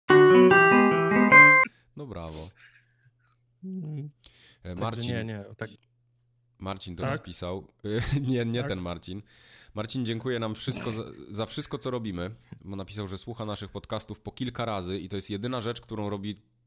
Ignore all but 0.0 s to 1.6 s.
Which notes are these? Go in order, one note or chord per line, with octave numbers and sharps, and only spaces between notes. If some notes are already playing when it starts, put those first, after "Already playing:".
D3 F#4
F#3 B3
E3 G4
G#3 B3
E3
G#3 B3
D3 C5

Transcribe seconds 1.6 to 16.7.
No brawo. E, Marcin. Nie, nie, tak. Marcin do tak? nas pisał. nie, nie tak? ten Marcin. Marcin dziękuję nam wszystko za, za, wszystko, co robimy, bo napisał, że słucha naszych podcastów po kilka razy i to jest jedyna rzecz, którą robi